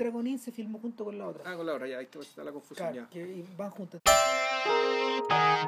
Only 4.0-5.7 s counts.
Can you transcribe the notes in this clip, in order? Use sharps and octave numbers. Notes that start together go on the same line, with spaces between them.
C4 D5 E5 G5
G#4 A#4
D#3 G#4 F#5 A#5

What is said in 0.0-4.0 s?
Dragon Inn se filmó junto con la otra. Ah, con la otra, ya, ahí está la confusión, Claro, ya. que van juntos.